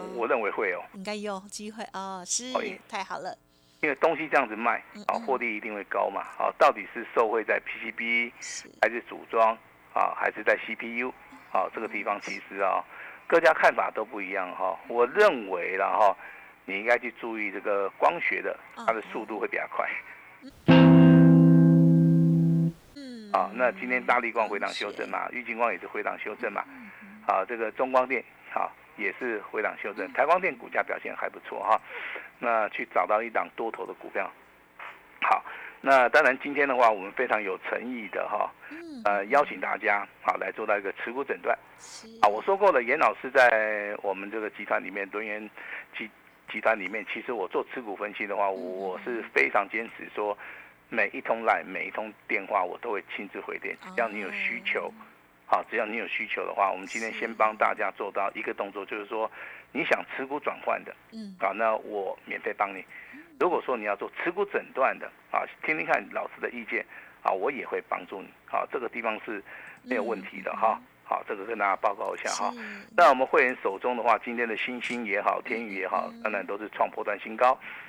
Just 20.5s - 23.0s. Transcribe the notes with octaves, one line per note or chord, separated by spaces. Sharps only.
E3 C4 C5 A5 A#5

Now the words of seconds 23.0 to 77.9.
啊，那今天大力光回档修正嘛，玉金光也是回档修正嘛。好，这个中光电好也是回档修正，台光电股价表现还不错哈。那去找到一档多头的股票，好。那当然，今天的话，我们非常有诚意的哈，呃，邀请大家好来做到一个持股诊断。啊，我说过了，严老师在我们这个集团里面，轮研集集团里面，其实我做持股分析的话，我是非常坚持说，每一通来，每一通电话，我都会亲自回电，只要你有需求，好，只要你有需求的话，我们今天先帮大家做到一个动作，就是说，你想持股转换的，嗯，好，那我免费帮你。如果说你要做持股诊断的啊，听听看老师的意见啊，我也会帮助你啊，这个地方是没有问题的哈。好，这个跟大家报告一下哈。那我们会员手中的话，今天的星星也好，天宇也好，当然都是创破断新高。